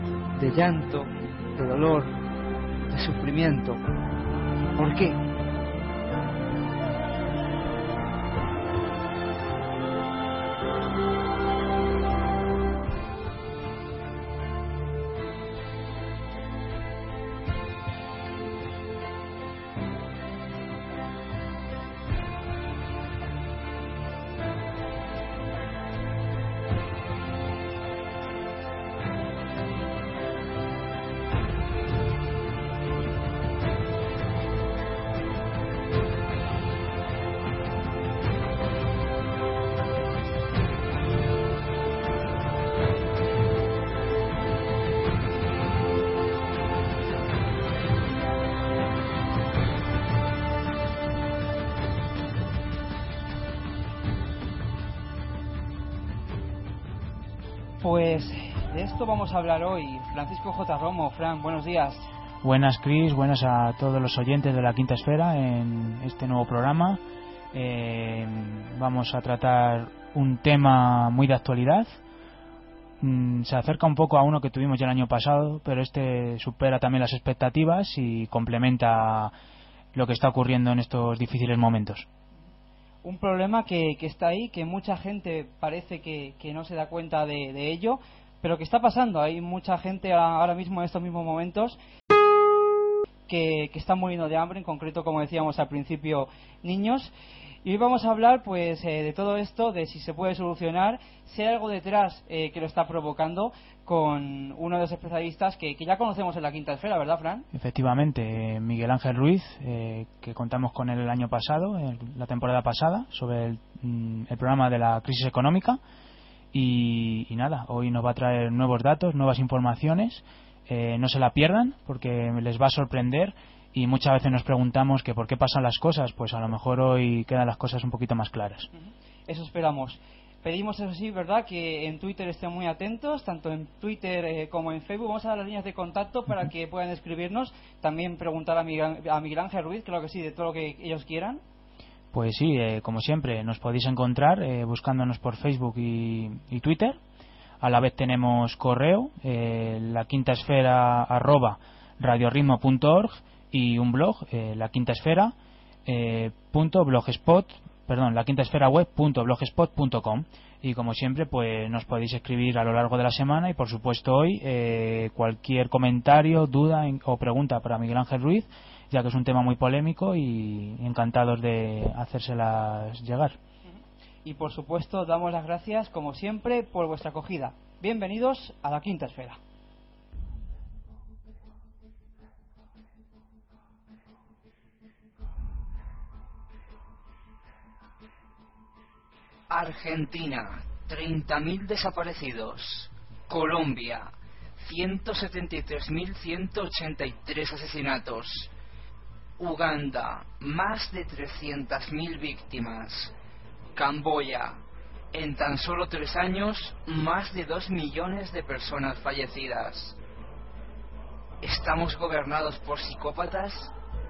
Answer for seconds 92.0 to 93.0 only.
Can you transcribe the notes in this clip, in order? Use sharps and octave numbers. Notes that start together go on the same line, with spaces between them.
G#4